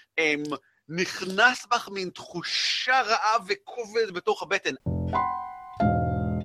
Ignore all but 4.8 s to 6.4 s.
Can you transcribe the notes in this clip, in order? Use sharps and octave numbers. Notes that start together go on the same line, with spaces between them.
F1
F#5 G5 B5 C6
E1 G#2 F5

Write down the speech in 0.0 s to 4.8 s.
הם, נכנס בך מין תחושה רעה וכובד בתוך הבטן.